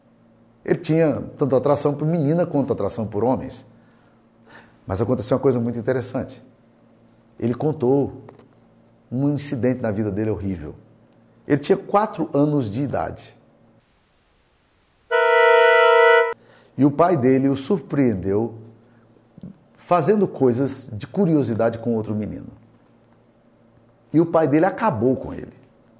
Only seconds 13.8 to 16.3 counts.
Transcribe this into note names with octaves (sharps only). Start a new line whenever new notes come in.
A#4 B4 E5 F#6